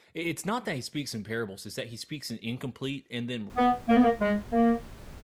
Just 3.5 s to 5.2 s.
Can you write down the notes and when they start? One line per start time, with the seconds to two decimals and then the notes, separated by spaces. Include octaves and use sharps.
3.57 B3
3.89 A#3
3.96 B3
4.03 A#3
4.20 G#3
4.52 A#3